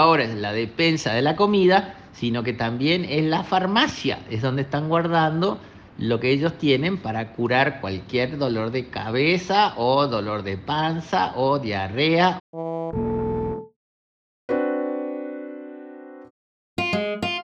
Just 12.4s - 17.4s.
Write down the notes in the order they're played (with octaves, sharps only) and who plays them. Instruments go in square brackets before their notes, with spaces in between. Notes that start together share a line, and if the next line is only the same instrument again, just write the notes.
[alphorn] E3
[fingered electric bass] E1 B1 A#3 [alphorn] A4
[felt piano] C4 D4 F#4 B4
[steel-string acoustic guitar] F4
G#3
F4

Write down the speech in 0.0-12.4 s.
ahora es la despensa de la comida, sino que también es la farmacia, es donde están guardando lo que ellos tienen para curar cualquier dolor de cabeza o dolor de panza o diarrea